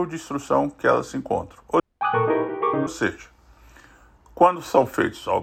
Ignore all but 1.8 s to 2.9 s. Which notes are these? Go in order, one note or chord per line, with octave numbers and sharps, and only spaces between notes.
G5 G#5 D6 D#6 F#6
A#2 A4 A#4 C#6
D#4 E4 G4 A#4 B4
G4
G4 G#4 A#4 C#6 D6
C#3 C#4 D#4